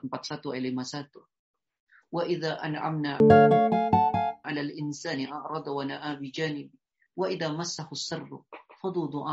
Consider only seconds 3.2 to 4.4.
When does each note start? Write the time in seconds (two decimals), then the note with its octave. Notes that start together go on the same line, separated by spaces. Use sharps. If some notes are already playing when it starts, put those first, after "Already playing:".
Already playing: D3 A3
3.30 C#5 F5
3.51 C#5 F5
3.72 F5 G#5
3.93 F#5 A5
4.14 F5 G#5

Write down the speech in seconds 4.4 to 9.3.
'alal insani a'rada wa na'a bi janibi wa idza massahu